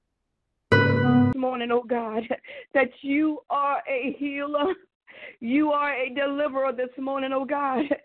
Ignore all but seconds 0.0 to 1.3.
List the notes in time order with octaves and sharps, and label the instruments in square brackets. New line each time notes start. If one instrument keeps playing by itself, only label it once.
[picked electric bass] G#2 C#3 A#3 [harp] B4
[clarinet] B3